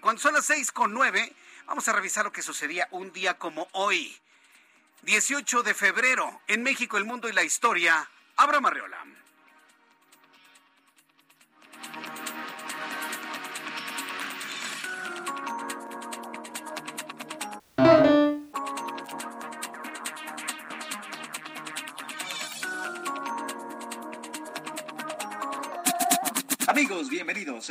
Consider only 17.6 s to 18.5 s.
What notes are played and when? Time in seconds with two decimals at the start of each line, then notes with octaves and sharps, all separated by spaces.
17.78 C3
17.85 E4
17.91 D#4
17.98 C#3
18.04 D4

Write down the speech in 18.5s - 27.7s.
Bienvenidos.